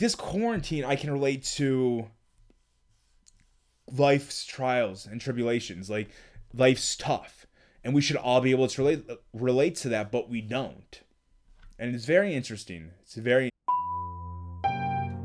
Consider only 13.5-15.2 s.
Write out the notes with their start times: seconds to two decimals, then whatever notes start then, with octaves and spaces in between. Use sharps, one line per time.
13.68 F2 B5
14.64 F#2 C3 A#3 G5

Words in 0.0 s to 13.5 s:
this quarantine I can relate to life's trials and tribulations. Like life's tough and we should all be able to relate relate to that, but we don't and it's very interesting. It's very